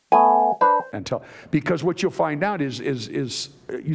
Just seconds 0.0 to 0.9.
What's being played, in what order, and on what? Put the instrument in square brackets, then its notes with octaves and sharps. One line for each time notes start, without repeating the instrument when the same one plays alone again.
[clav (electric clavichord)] A3 B3 [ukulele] G#5
[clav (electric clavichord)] D4 B4 [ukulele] C5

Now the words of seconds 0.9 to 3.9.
and tell. Because what you'll find out is is is you